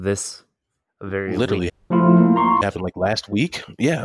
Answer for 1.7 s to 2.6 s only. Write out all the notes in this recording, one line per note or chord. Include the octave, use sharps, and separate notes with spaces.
F3 A3 E4 F4
A#3
A#5 C6 C#6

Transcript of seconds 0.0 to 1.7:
This very literally week.